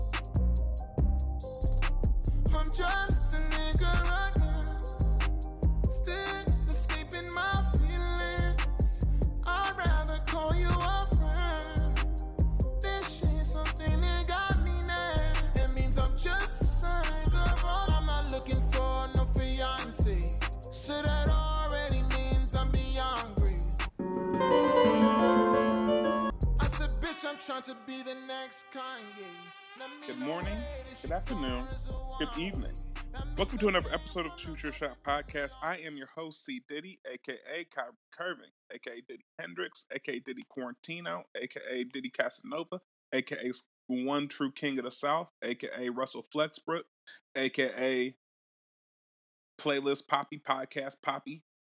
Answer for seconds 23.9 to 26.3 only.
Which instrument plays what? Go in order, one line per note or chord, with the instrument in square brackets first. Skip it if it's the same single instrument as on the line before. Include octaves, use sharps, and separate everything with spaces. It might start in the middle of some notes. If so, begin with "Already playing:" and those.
[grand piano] F#3
F#3
F#3
[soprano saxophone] C5
[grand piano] D4 [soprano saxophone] B4
[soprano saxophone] C5
[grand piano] D4
[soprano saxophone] B4
[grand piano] A3 [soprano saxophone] D5
[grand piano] A3 [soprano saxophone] C#5
[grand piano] F4 [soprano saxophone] B4
[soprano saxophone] C5
[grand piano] A3
[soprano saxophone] C5
[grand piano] A3 [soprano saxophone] C#5
[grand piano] F4
[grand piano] A3 [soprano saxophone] D5
[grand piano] E4 [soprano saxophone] C#5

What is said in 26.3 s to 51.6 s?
I said, bitch, I'm trying to be the next Kanye. Good morning, good afternoon, good evening. Welcome to another episode of Shoot Your Shot Podcast. I am your host, C. Diddy, aka Kyrie Curving, aka Diddy Hendrix, aka Diddy Quarantino, aka Diddy Casanova, aka One True King of the South, aka Russell Flexbrook, aka Playlist Poppy Podcast Poppy.